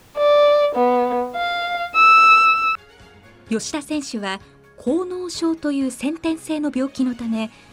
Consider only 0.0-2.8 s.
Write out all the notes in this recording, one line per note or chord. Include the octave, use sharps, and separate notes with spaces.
D5
B3
F5
E6